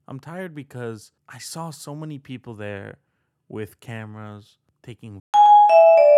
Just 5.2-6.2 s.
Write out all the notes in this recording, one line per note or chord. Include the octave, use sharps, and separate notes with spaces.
G#5
G#5
E5
D5